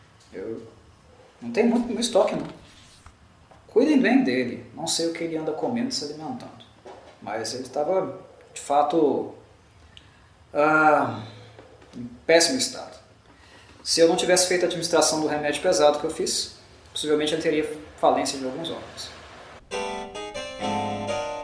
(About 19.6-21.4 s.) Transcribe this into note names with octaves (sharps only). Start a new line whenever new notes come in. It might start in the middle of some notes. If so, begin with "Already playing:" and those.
G3 A3 B3 G4 B4 C5
D#4 G#4
C4 C5 D5
G#2 D3 F3 A3 C4 D4
D4 F4 A#4 C#5 D#5 F#5